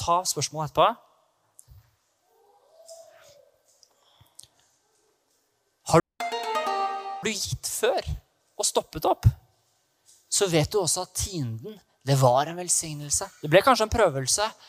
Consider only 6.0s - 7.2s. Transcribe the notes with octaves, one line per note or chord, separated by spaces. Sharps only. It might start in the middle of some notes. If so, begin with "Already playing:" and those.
F5
A#4
A4
D#5
G4